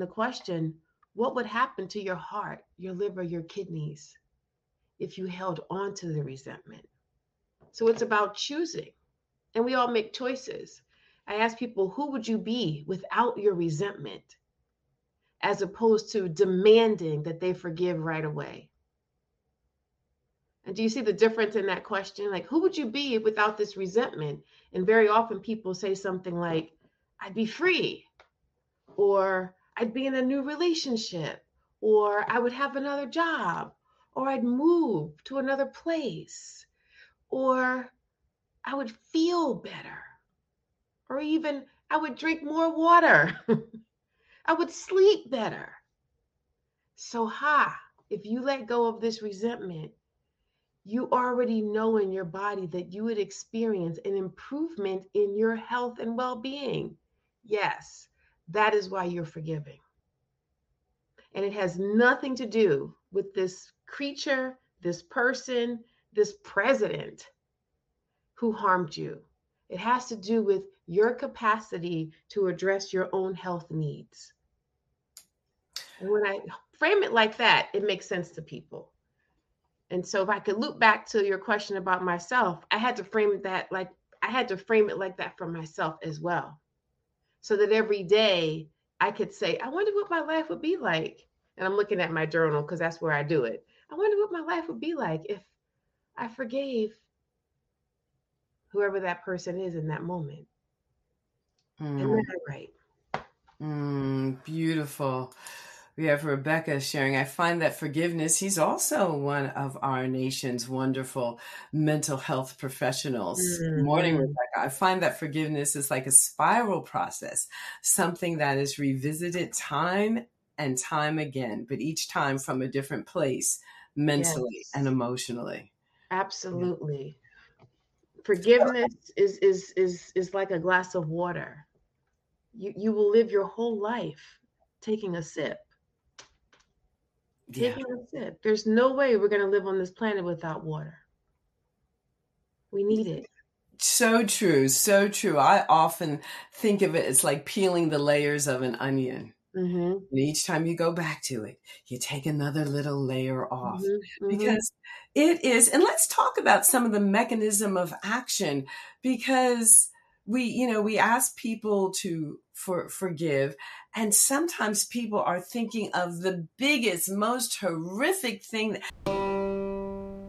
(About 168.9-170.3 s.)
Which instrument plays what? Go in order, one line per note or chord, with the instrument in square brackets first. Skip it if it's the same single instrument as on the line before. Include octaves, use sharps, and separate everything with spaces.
[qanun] G3